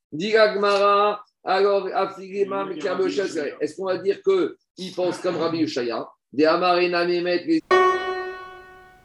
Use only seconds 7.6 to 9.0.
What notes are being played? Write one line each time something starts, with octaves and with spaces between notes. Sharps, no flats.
F#4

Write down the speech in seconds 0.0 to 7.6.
Digagmara, alors, est-ce qu'on va dire qu'il pense comme Rabbi Ushaya Des Amarena Memet, les